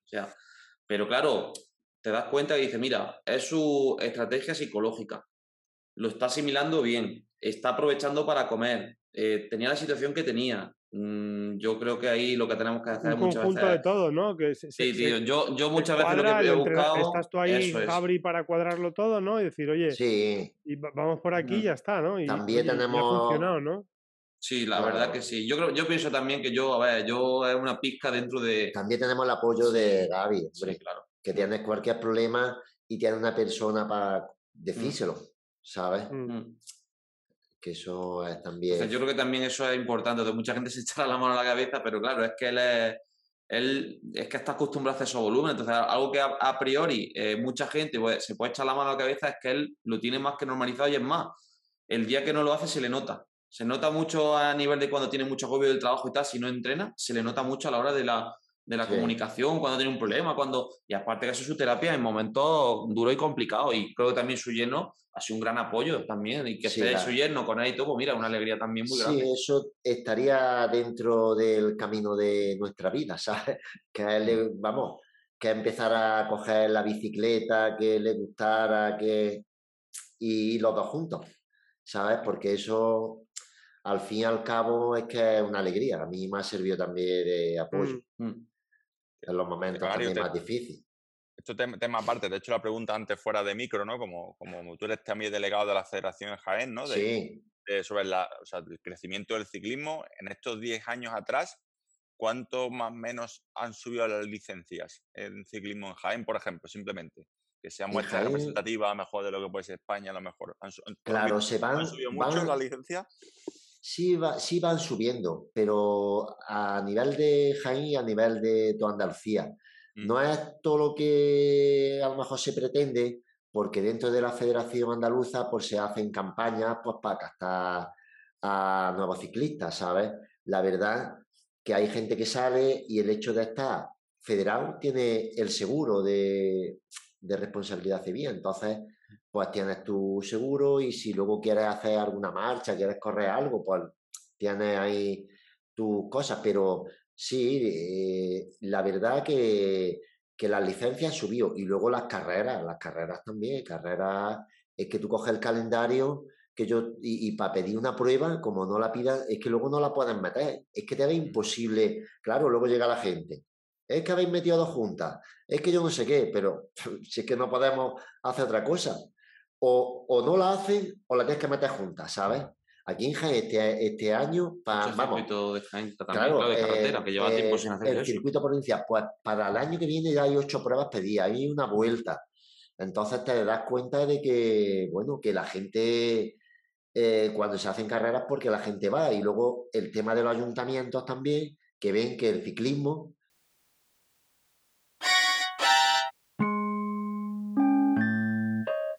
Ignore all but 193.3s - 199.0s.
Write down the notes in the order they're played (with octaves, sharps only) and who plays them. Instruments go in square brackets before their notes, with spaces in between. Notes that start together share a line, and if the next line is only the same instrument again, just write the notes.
[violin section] F#5 C#6 G#6 A#6 B6 D7
E5 G5 A#5 F#6 A6
[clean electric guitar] G#3 [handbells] C6 C#7
[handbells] C#4 G5
[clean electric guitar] A2 [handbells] G6 A6
[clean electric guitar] C5 C#5 D#5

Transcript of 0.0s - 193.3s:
O sea, pero claro, te das cuenta y dices, mira, es su estrategia psicológica. Lo está asimilando bien, está aprovechando para comer, eh, tenía la situación que tenía. Mm, yo creo que ahí lo que tenemos que hacer es muchas conjunto de todo, ¿no? Que sí, tío, yo, yo muchas veces lo que he buscado. Estás tú ahí, Fabri, para cuadrarlo todo, ¿no? Y decir, oye, sí. y vamos por aquí y ya está, ¿no? Y, También tenemos. ha funcionado, ¿no? Sí, la verdad que sí. Yo creo, yo pienso también que yo, a ver, yo es una pizca dentro de. También tenemos el apoyo de Gaby, hombre. claro que tienes cualquier problema y tienes una persona para mm. decírselo, ¿sabes? Mm. Mm. Que eso es también... yo creo que también eso es importante, mucha gente se echa la mano a la cabeza, pero claro, es que él es, él es que está acostumbrado a hacer esos volumen, entonces algo que a, priori eh, mucha gente se puede echar la mano a la cabeza es que él lo tiene más que normalizado y es más, el día que no lo hace se le nota. Se nota mucho a nivel de cuando tiene mucho agobio del trabajo y tal, si no entrena, se le nota mucho a la hora de la, de la comunicación, cuando tiene un problema, cuando... Y aparte que es su terapia en momentos duros y complicados. Y creo que también su yerno ha sido un gran apoyo también. Y que esté su yerno con él y todo, pues mira, una alegría también muy grande. Sí, eso estaría dentro del camino de nuestra vida, ¿sabes? Que a él, vamos, que empezar a coger la bicicleta, que le gustara, que... Y los dos juntos, ¿sabes? Porque eso al fin y al cabo es que es una alegría. A mí me ha servido también de apoyo mm, mm. en los momentos también más difíciles. Esto es tema aparte, de hecho la pregunta antes fuera de micro, ¿no? Como, como tú eres también delegado de la Federación en Jaén, ¿no? sí. sobre la, el crecimiento del ciclismo, en estos 10 años atrás, ¿cuánto más o menos han subido las licencias en ciclismo en Jaén, por ejemplo, simplemente? Que sea muestra representativa, mejor de lo que puede ser España, a lo mejor. claro, se van, ¿Han subido mucho las licencias? Sí, sí van subiendo, pero a nivel de Jaén y a nivel de toda Andalucía. Mm. No es todo lo que a lo mejor se pretende, porque dentro de la Federación Andaluza pues se hacen campañas pues, para captar a nuevos ciclistas, ¿sabes? La verdad que hay gente que sale y el hecho de estar federal tiene el seguro de, de responsabilidad civil. Entonces, pues tienes tu seguro y si luego quieres hacer alguna marcha, quieres correr algo, pues tienes ahí tus cosas. Pero sí, eh, la verdad que, que las licencias subió y luego las carreras, las carreras también, carreras, es que tú coges el calendario que yo, y, para pedir una prueba, como no la pidas, es que luego no la puedes meter, es que te ve imposible, claro, luego llega la gente, es que habéis metido dos juntas, es que yo no sé qué, pero si es que no podemos hacer otra cosa. O, o no la hacen o la tienes que meter juntas, ¿sabes? Aquí en Jaén este, este año, para, vamos, circuito de Jaén, claro, de carretera, que lleva tiempo sin hacer El circuito provincial, pues para el año que viene ya hay ocho pruebas pedidas, hay una vuelta. Entonces te das cuenta de que, bueno, que la gente, eh, cuando se hacen carreras, porque la gente va. Y luego el tema de los ayuntamientos también, que ven que el ciclismo